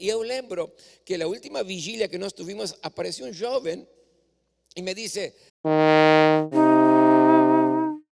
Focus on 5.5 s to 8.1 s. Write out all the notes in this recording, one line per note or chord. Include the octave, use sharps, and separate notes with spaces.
D#3
C3 D#4